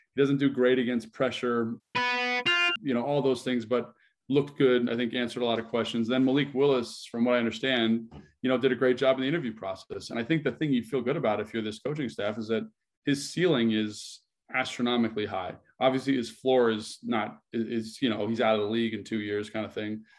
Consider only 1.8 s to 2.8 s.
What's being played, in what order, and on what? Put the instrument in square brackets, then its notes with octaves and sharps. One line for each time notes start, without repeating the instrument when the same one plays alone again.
[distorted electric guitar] B3 B4
[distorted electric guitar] F4 [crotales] F6 G6 F7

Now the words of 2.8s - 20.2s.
You know, all those things, but looked good. I think answered a lot of questions. Then Malik Willis, from what I understand, you know, did a great job in the interview process. And I think the thing you feel good about if you're this coaching staff is that his ceiling is astronomically high. Obviously, his floor is not is you know he's out of the league in two years, kind of thing.